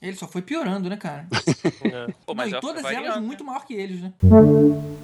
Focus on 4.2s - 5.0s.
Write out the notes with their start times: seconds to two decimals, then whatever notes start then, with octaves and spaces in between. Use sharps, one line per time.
4.22 F#2
4.30 A3
4.39 D3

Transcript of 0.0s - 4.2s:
Ele só foi piorando, né, cara? Pô, Não, mas e ela todas foi elas variando, muito maior que eles, né?